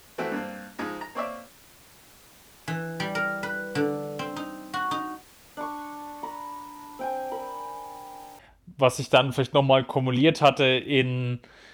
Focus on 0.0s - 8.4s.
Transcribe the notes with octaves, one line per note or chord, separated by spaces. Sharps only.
E3 A3 C4 E4 F#4
G2 A#3 C4
G#2 F3 G#3 D#4 A#5
A#5
A#3 C4 C#5 D5 E5
E3
G3
A#4
B4
D3
C4
D#4
F#4
D#4
D4 C#6
A#5 B5
C4 G5 G#5
A#4 B5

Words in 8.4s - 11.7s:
was sich dann vielleicht nochmal kumuliert hatte in,